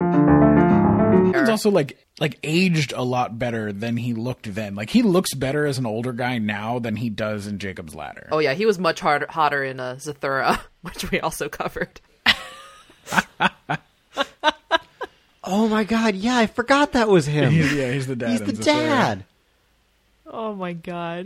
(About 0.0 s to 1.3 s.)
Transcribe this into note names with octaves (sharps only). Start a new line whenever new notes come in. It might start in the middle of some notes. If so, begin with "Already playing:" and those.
F3
D3
D2
A3
F3
G#2
A1
A3
F#3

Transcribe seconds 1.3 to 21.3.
Robbins also like like aged a lot better than he looked then. Like he looks better as an older guy now than he does in Jacob's Ladder. Oh yeah, he was much harder, hotter in uh, Zathura, which we also covered. Oh my god, yeah, I forgot that was him. He's- yeah, he's the dad. He's the Zathura. dad. Oh my god.